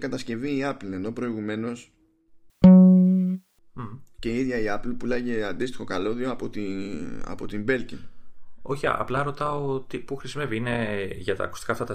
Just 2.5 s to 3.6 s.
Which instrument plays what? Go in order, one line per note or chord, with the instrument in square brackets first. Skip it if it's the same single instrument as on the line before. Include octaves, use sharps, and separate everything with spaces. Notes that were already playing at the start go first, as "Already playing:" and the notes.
[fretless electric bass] F#3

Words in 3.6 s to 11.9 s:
και η ίδια η Apple πουλάγε αντίστοιχο καλώδιο από την, από την Belkin. Όχι, απλά ρωτάω τι, πού χρησιμεύει. Είναι για τα ακουστικά αυτά τα